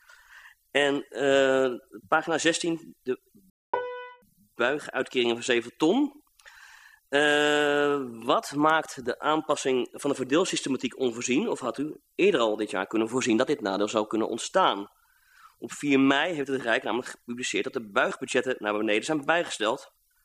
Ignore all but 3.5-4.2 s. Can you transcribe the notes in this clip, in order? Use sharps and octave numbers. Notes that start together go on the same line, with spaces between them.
B4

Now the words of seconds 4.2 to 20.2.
buiguitkeringen van 7 ton. Eh, wat maakt de aanpassing van de verdeelsystematiek onvoorzien? Of had u eerder al dit jaar kunnen voorzien dat dit nadeel zou kunnen ontstaan? Op 4 mei heeft het Rijk namelijk gepubliceerd dat de buigbudgetten naar beneden zijn bijgesteld.